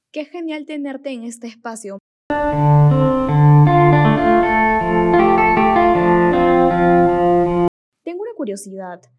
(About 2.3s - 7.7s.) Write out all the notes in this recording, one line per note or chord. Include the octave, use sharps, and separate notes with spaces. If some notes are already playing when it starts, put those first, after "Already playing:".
Already playing: D4
D3
C4
D3
D3 F4
D4
A3
F4
A3 A4
F3
F4
A3 G4
A4
A3 G4
F4
F3 D4
C4 F4
F3 F4
F3
F3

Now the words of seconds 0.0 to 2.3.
Qué genial tenerte en este espacio.